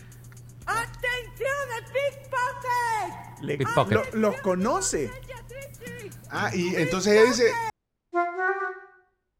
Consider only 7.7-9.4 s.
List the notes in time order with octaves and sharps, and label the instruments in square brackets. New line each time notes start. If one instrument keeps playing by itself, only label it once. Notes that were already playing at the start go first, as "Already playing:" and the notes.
[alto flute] F4
F#4
G4
F#4